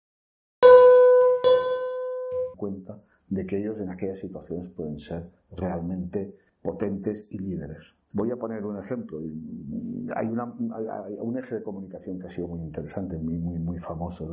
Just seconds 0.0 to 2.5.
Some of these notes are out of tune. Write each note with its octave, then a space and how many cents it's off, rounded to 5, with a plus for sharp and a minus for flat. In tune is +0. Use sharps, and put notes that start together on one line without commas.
B4 +20
B4 +45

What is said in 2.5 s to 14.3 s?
cuenta de que ellos en aquellas situaciones pueden ser realmente potentes y líderes. Voy a poner un ejemplo. Hay, un eje de comunicación que ha sido muy interesante, muy, muy, muy famoso, de